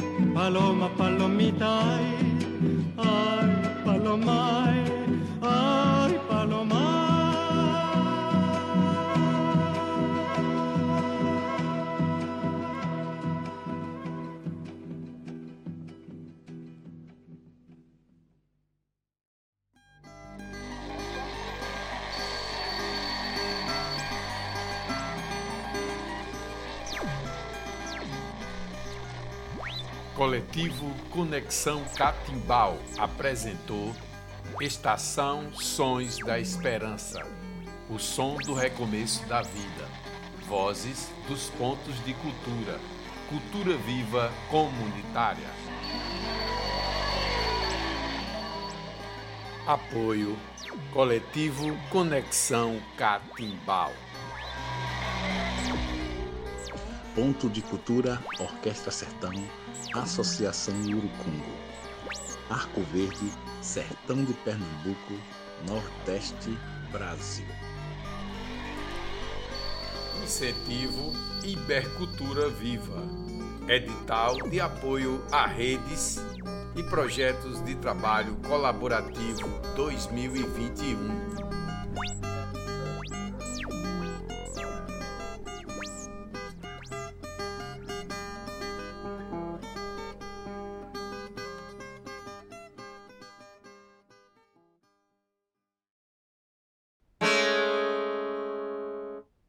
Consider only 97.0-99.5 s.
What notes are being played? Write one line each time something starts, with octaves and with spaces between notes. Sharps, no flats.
G#3 A3 C#4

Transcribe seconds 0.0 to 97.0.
paloma, palomita, ay, paloma, coletivo Conexão Catimbau apresentou Estação Sons da Esperança, o som do recomeço da vida, vozes dos pontos de cultura, cultura viva comunitária. Apoio Coletivo Conexão Catimbau. Ponto de Cultura Orquestra Sertão Associação Urucungo, Arco Verde, Sertão de Pernambuco, Nordeste, Brasil. Incentivo Ibercultura Viva. Edital de apoio a redes e projetos de trabalho colaborativo 2021.